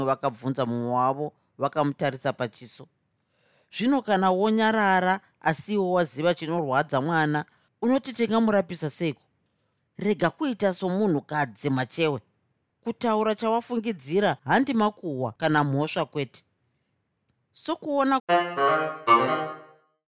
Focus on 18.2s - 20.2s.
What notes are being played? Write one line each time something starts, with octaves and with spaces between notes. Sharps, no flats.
F3
C#3
D#3
A#2
C3
D#3